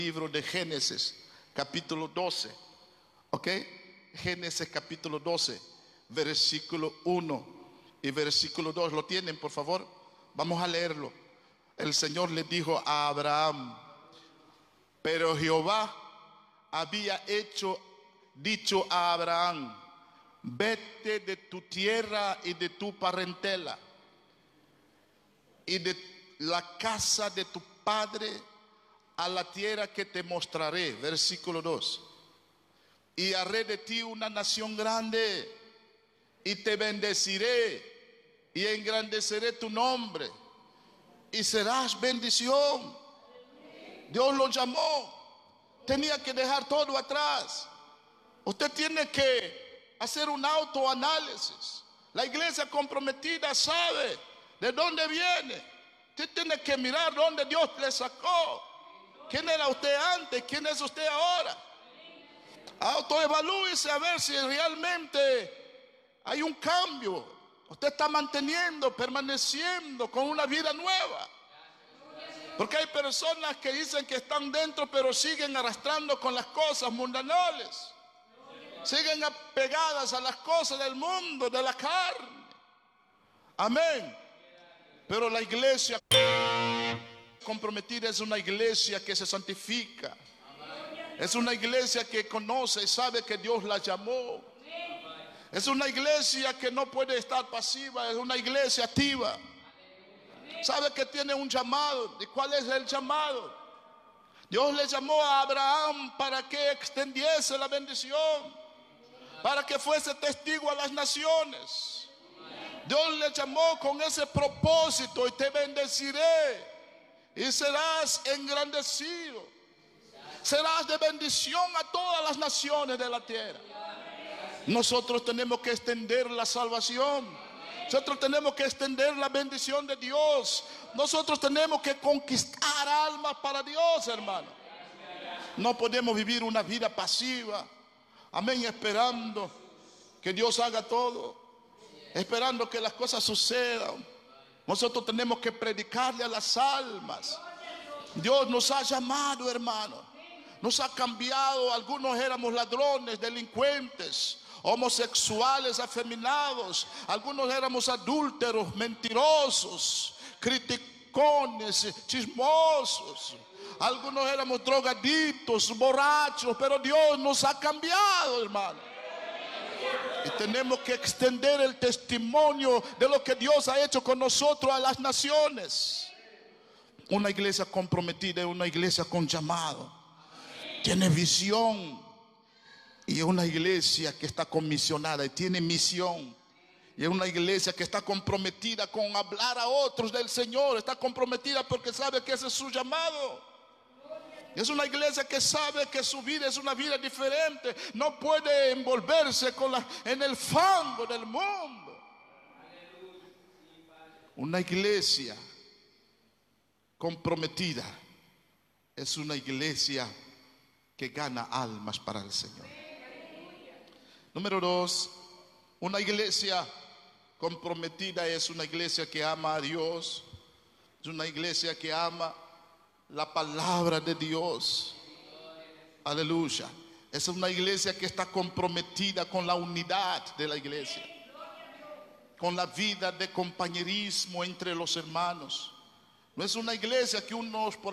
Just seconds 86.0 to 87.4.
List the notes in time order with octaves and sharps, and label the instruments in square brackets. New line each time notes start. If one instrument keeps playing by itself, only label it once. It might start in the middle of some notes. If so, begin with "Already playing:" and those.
[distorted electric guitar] A#2 [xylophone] C5 G7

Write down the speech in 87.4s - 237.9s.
comprometida es una iglesia que se santifica. Es una iglesia que conoce y sabe que Dios la llamó. Es una iglesia que no puede estar pasiva, es una iglesia activa. Sabe que tiene un llamado. ¿Y cuál es el llamado? Dios le llamó a Abraham para que extendiese la bendición, para que fuese testigo a las naciones. Dios le llamó con ese propósito y te bendeciré y serás engrandecido. Serás de bendición a todas las naciones de la tierra. Nosotros tenemos que extender la salvación. Nosotros tenemos que extender la bendición de Dios. Nosotros tenemos que conquistar almas para Dios, hermano. No podemos vivir una vida pasiva. Amén, esperando que Dios haga todo. Esperando que las cosas sucedan. Nosotros tenemos que predicarle a las almas. Dios nos ha llamado, hermano. Nos ha cambiado. Algunos éramos ladrones, delincuentes homosexuales afeminados, algunos éramos adúlteros, mentirosos, criticones, chismosos, algunos éramos drogaditos, borrachos, pero Dios nos ha cambiado, hermano. Y tenemos que extender el testimonio de lo que Dios ha hecho con nosotros a las naciones. Una iglesia comprometida, una iglesia con llamado. Tiene visión y es una iglesia que está comisionada y tiene misión. Y es una iglesia que está comprometida con hablar a otros del Señor. Está comprometida porque sabe que ese es su llamado. Es una iglesia que sabe que su vida es una vida diferente. No puede envolverse con la, en el fango del mundo. Una iglesia comprometida es una iglesia que gana almas para el Señor. Número dos, una iglesia comprometida es una iglesia que ama a Dios, es una iglesia que ama la palabra de Dios. Aleluya. Es una iglesia que está comprometida con la unidad de la iglesia, con la vida de compañerismo entre los hermanos. No es una iglesia que unos por